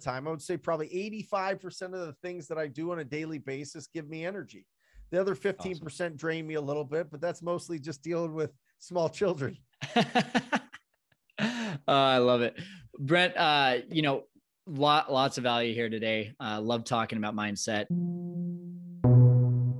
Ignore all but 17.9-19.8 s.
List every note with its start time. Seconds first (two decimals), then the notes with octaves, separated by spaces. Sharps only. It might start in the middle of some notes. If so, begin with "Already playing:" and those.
Already playing: F3
19.04 B2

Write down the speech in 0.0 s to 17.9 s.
time, I would say probably 85% of the things that I do on a daily basis give me energy. The other 15% drain me a little bit, but that's mostly just dealing with small children. uh, I love it, Brent. Uh, you know, lot lots of value here today. Uh, love talking about mindset.